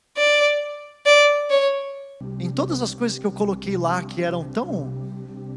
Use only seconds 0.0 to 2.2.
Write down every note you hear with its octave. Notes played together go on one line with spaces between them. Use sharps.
D5
D5
C#5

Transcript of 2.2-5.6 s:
em todas as coisas que eu coloquei lá que eram tão.